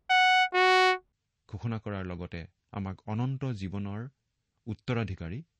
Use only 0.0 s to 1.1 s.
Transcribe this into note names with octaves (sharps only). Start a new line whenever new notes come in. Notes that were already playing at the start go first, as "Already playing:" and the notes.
F#5
F#4